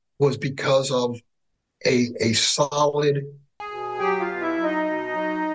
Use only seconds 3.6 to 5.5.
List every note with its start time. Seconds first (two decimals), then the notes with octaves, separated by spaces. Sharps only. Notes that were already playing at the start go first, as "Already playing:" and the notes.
Already playing: G#4 G#5
3.71 B2
3.99 F#3 G4 G5
4.20 F4 F5
4.28 B2
4.42 E4 E5
4.57 F#3
4.63 D#4 D#5
4.86 B2
5.14 F#3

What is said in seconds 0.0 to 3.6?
was because of a, a solid